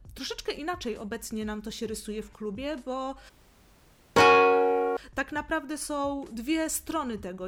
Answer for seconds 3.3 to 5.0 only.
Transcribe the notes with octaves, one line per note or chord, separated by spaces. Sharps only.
C#4 F#4 A#4 G#5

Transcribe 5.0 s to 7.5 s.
tak naprawdę są dwie strony tego.